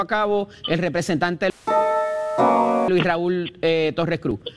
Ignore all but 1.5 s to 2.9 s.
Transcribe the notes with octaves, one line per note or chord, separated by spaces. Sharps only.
A4 D#5
F#3 A#3 B3 C#4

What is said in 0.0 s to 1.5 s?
a cabo el representante